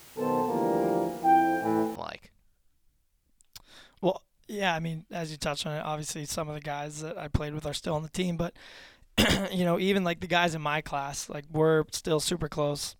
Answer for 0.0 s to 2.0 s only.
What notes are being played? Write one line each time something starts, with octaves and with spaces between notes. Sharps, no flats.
B1 D#3 B3 A4 C5 A5
D2 E3 F3 G3 A#3
F2 E4 G5
A2 E3